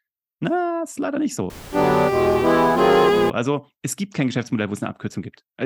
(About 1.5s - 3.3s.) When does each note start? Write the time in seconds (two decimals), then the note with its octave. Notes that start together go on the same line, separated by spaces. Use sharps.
1.73 F#2 D3 F#3 B3 D4 G4
2.08 E2 B2 G#3
2.41 E3 G#3 B3 E4
2.75 D#3 F#3 A3 C4 F4 G#4
3.09 A#2 F3 G#3 B3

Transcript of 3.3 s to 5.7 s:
Also es gibt kein Geschäftsmodell, wo es eine Abkürzung gibt.